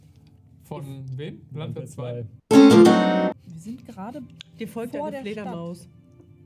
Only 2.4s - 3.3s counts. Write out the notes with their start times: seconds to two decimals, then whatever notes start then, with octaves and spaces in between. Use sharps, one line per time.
2.51 C4 C#4 F4 A4
2.70 D2 F3 A#3 C4
2.85 G2 F#3 C4 D4 D#4 F#4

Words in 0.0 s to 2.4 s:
Von wem? Landwehr 2.